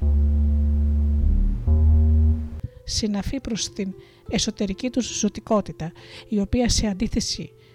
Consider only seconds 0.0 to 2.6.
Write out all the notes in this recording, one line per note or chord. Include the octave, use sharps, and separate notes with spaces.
D2
D#1
D#2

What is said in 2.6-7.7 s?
συναφή προς την εσωτερική τους ζωτικότητα, η οποία σε αντίθεση